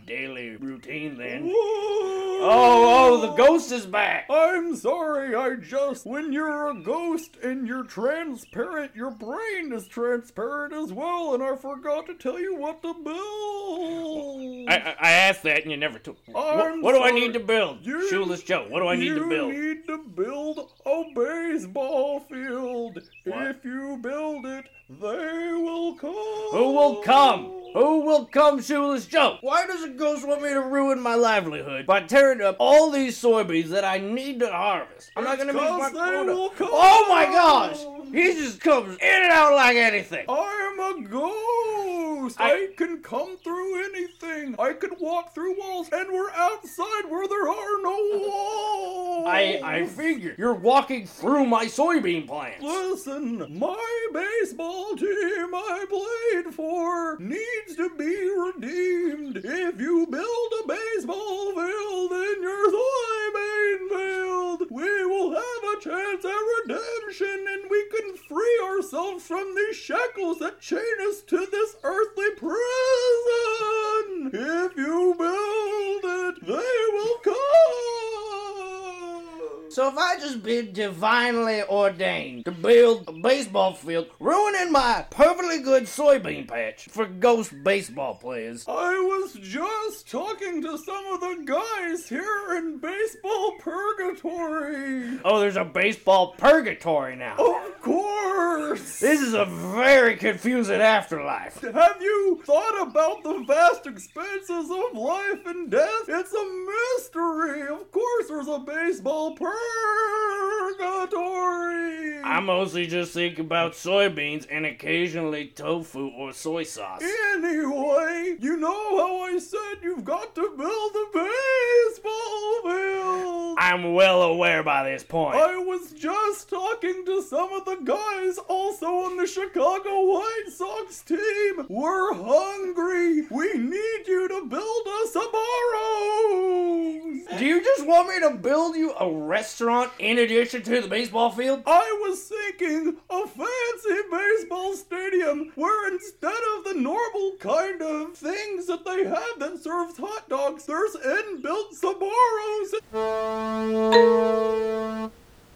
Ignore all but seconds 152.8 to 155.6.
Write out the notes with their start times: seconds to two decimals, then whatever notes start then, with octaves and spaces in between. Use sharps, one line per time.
152.93 A3
153.92 A#4 A#5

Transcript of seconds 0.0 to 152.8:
daily routine then. Oh, oh, the ghost is back! I'm sorry, I just. When you're a ghost and you're transparent, your brain is transparent as well, and I forgot to tell you what to build. I, I, I asked that and you never took. What, I'm what do I need to build? You- Shoeless Joe, what do I need to build? You need to build a baseball field. What? If you build it, they will come. Who will come? Who will come, Shoeless Joe? Why does a ghost want me to ruin my livelihood by tearing up all these soybeans that I need to harvest? I'm not gonna make my quota. Oh my gosh! He just comes in and out like anything. I'm a ghost. I- I, can come through anything. I can walk through walls, and we're outside where there are no walls. I I figure you're walking through my soybean plants. Listen, my baseball team I played for needs to be redeemed. If you build a baseball field in your soybean field, we will have a chance at redemption and we can free ourselves from these shackles that chain us to this earthly prison. If you build it, they will come. So if I just been divinely ordained to build a baseball field, ruining my perfectly good soybean patch for ghost baseball players, I was just talking to some of the guys here in baseball purgatory. oh, there's a baseball purgatory now. Of course. This is a very confusing afterlife. Have you thought about the vast expanses of life and death? It's a mystery. Of course, there's a baseball purgatory. I mostly just think about soybeans and occasionally tofu or soy sauce. Anyway, you know how I said you've got to build a baseball field. I'm well aware by this point. I was just talking to some of the guys also on the Chicago White Sox team. We're hungry. We need you to build us a Barrows. Do you just want me to build you a restaurant in addition to the baseball field? I was thinking a fancy baseball stadium where instead of the normal kind of things that they have that serves hot dogs, there's inbuilt Sbarros